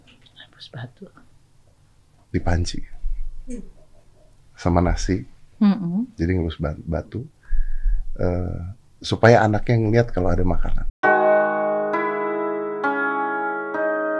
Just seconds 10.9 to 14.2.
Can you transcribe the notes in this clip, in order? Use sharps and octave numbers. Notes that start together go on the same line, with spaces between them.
D#3 G#3 F#4
E4
C#4
D#4